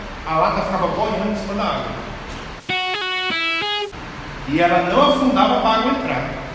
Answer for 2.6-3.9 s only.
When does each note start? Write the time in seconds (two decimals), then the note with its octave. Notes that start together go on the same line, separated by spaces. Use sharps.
2.70 F#4
2.94 G#4
3.01 F#4
3.31 E4
3.62 G#4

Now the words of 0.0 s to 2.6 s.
a lata ficava boiando em cima da água.